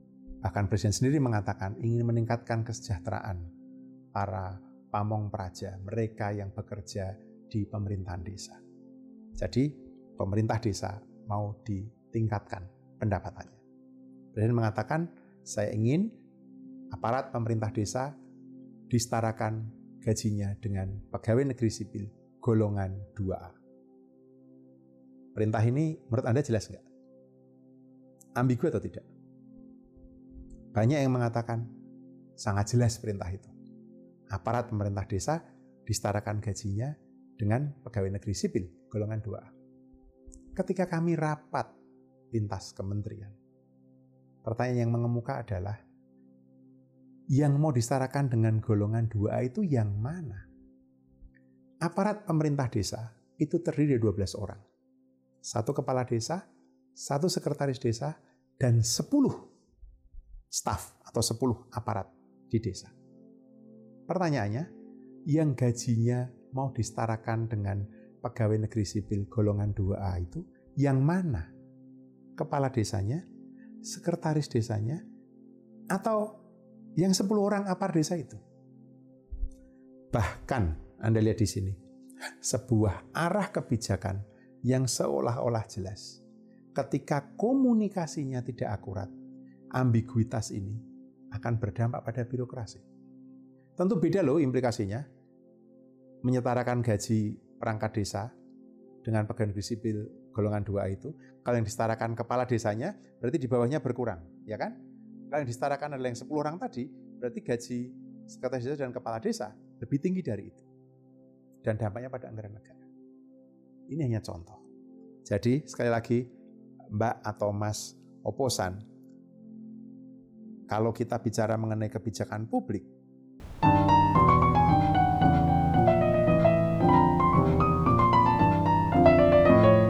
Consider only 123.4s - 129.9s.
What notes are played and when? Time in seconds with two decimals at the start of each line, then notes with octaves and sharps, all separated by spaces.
123.63 G2 D#3 A5
123.89 A#5
124.15 E2 B2 C6
124.28 C#6
124.42 C#6
124.55 G#5
124.68 G2 D#3 G5
124.95 F#5
125.21 E2 C#3 E3 F#5
125.48 G5
125.74 A#2 F3 F#5
125.87 E5
126.01 D#5
126.14 D#5
126.27 A2 E3 D#5
126.45 E5
126.80 F2 D3 F3 G5
126.89 B5
126.93 A#5
127.20 C6
127.33 E2 C3 D#3 C#6
127.60 D#6
127.86 A#2 F3 D6
127.99 C6
128.13 B5
128.26 A5
128.39 G2 E3 A5
128.66 A#5
128.92 F2 D3 F3 F5
129.06 E5
129.18 D5
129.32 D5
129.45 A2 F3 D#5
129.63 C#5